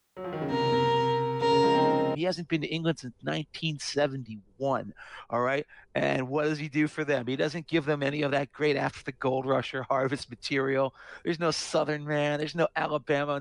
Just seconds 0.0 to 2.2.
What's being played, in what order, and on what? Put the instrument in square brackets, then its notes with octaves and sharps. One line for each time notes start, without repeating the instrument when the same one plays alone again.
[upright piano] F#3
F3
D#3
C#3
[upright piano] C3 [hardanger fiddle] A#4
[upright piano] C3
[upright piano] C#3 [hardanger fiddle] A#4
[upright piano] C#3
F3 G#3
C4 D#4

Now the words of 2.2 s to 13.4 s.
He hasn't been to England since 1971. All right. And what does he do for them? He doesn't give them any of that great after the gold rush or harvest material. There's no Southern man. There's no Alabama.